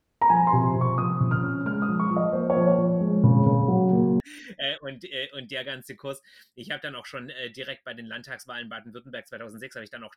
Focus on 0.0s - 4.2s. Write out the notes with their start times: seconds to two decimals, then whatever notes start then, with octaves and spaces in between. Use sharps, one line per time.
0.21 A#5
0.30 F3 G#5
0.47 C6
0.53 C3
0.75 C3
0.81 C#6
0.98 F3 D#6
1.20 C#3
1.31 F6
1.43 C#4
1.65 G#3 F6
1.82 D#6
1.88 F3
2.00 C#6
2.11 F3
2.16 D#5
2.33 A#3 C5
2.50 C#5
2.56 F3
2.68 C#5
2.78 F3
3.01 G#3
3.24 C#3
3.46 C#3
3.68 F#3
3.91 A#2